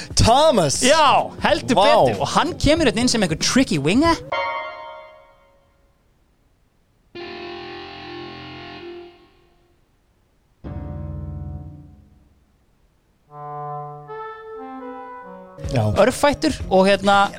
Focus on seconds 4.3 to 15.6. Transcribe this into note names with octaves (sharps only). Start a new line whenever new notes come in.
C#5 D#5 F5 A#5 C6 C#6
F4 G4
C2 F2 G#2 D3
D3
A4
C4
B4
F#3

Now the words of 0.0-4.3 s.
Thomas já, heldur Vá. betur og hann kemur hérna inn sem einhver tricky winger